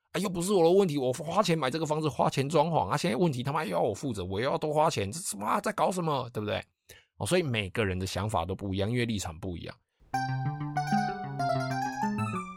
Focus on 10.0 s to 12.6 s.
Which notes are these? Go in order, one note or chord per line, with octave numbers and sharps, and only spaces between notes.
C3 G5
C3
D3
D3
D3 F#5
G5
G#3
F#5
G3
C#3
C3 F5
E5
C3 F5
C3 G5
G#5
C3
G#5
G#3 A5
A2 E6
D#6
F#3 D6